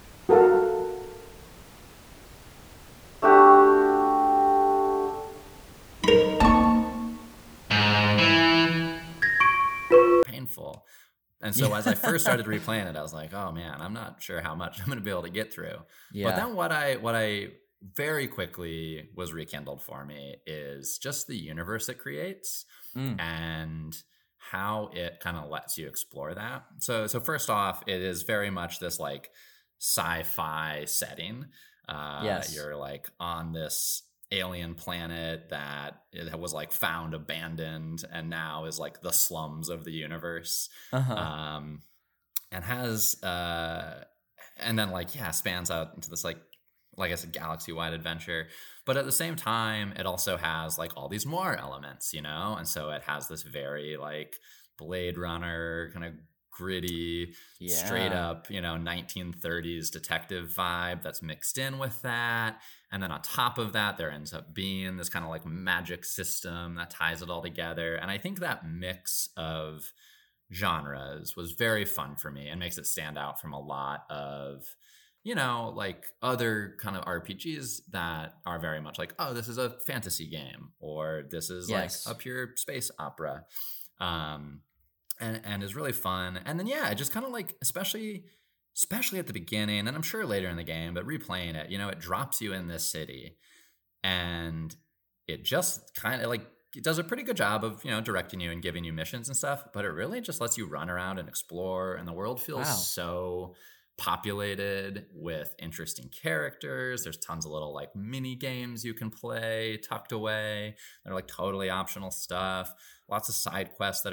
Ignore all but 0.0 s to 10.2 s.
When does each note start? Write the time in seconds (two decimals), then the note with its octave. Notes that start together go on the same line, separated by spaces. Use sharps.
0.29 F#4 A4 A#4 F5
3.22 A3 D4 F#4 G4
6.04 D#4 A#4 B5
6.40 A#3 C4 A5 C#6
7.71 G#2
8.18 E3
9.22 G#6 A#6
9.40 C#6 D7
9.90 F4 B4 C#6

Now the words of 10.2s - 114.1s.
painful. And so as I first started replaying it, I was like, oh man, I'm not sure how much I'm going to be able to get through. Yeah, But then what I what I very quickly was rekindled for me is just the universe it creates Mm. and how it kind of lets you explore that. So so first off, it is very much this like sci-fi setting. Uh Yes. you're like on this alien planet that it was like found abandoned and now is like the slums of the universe uh-huh. um, and has uh, and then like yeah spans out into this like like I said, galaxy wide adventure. But at the same time, it also has like all these more elements, you know? And so it has this very like Blade Runner kind of gritty, Yeah. straight up, you know, 1930s detective vibe that's mixed in with that. And then on top of that, there ends up being this kind of like magic system that ties it all together. And I think that mix of genres was very fun for me and makes it stand out from a lot of you know like other kind of rpgs that are very much like oh this is a fantasy game or this is Yes. like a pure space opera um and and is really fun and then yeah just kind of like especially especially at the beginning and i'm sure later in the game but replaying it you know it drops you in this city and it just kind of like it does a pretty good job of you know directing you and giving you missions and stuff but it really just lets you run around and explore and the world feels Wow. so populated with interesting characters. There's tons of little like mini games you can play tucked away they're like totally optional stuff. Lots of side quests that